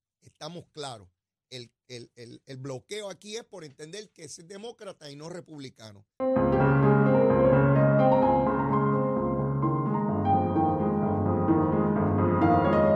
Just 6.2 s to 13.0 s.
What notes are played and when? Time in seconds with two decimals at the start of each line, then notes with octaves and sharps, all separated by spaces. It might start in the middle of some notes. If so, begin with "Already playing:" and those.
Already playing: C4
6.36 C#2
6.52 G4
6.60 C#3
6.83 G#3 G#4
7.06 C4
7.14 A#4
7.30 C#2
7.39 C5
7.45 C#5
7.52 C#3
7.76 G#3 D#5
7.99 C4 G5
8.12 A#5
8.22 C#2 G#5
8.46 C#3 C6
8.59 A#5
8.69 G#3 C6
8.93 C4
9.16 C#2
9.39 C#3
9.62 D#3 C6
9.86 G#3
9.94 A#5
10.08 G1
10.25 G5
10.33 F2
10.55 D#3 G5
10.79 G#3
11.02 G1
11.26 F2
11.48 D#3
11.72 G#3
11.96 G1
12.18 F2
12.41 D#3 F5
12.64 G#3 C#5
12.73 D#5